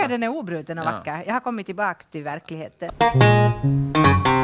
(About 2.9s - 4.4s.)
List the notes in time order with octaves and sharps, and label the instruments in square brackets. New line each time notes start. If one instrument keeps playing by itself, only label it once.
[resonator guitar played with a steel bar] A#3
[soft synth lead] C3
[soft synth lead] A#2 [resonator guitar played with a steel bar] G#3
[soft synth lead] C#3
[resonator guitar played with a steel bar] D#3
[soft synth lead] F#2 [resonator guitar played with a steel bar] C#3
[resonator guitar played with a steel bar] C3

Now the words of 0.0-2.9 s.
tycker den är obruten och Ja. vacker. Jag har kommit tillbaka till verkligheten.